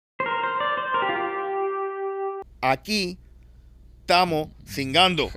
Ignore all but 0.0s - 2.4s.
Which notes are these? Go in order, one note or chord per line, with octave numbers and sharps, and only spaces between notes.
C5
A#4
C5
D5
C5
A#4
G4
F4
G4